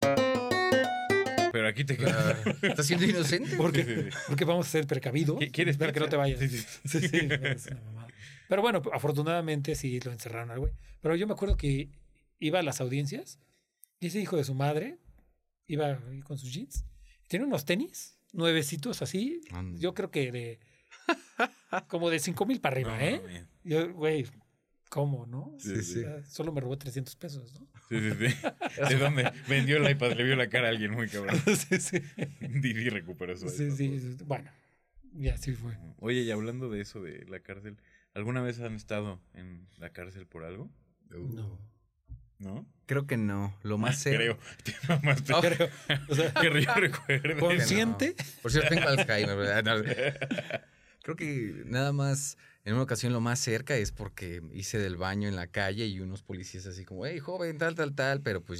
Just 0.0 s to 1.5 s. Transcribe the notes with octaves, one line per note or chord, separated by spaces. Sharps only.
C#3
C4
B3
F#4
C4
F#5
G4
C4
F4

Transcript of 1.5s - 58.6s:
Pero aquí te Claro. ¿Estás siendo inocente? porque, Sí, sí, sí. porque vamos a ser precavidos. ¿Qui- ¿Quieres para que no te vayas. Sí, sí. Sí, sí, es una mamada. Pero bueno, afortunadamente sí lo encerraron al güey. Pero yo me acuerdo que iba a las audiencias y ese hijo de su madre iba con sus jeans. Tiene unos tenis nuevecitos así. Yo creo que de. como de cinco mil para arriba, No, ¿eh? Yo, güey, ¿cómo, no? Sí, Sí, Solo me robó 300 pesos, ¿no? Sí, sí, sí. ¿De dónde? Vendió el iPad, le vio la cara a alguien muy cabrón. sí, sí. Didi recuperó su Sí, iPad. sí, sí. Bueno, ya sí fue. Oye, y hablando de eso, de la cárcel, ¿alguna vez han estado en la cárcel por algo? No. ¿No? Creo que no. Lo más. Creo. Te mamaste. Oh. Creo. O sea, Que yo recuerde. consciente. Por cierto, tengo Alzheimer, ¿verdad? No. Creo que nada más, en una ocasión lo más cerca es porque hice del baño en la calle y unos policías así como, hey, joven, tal, tal, tal, pero pues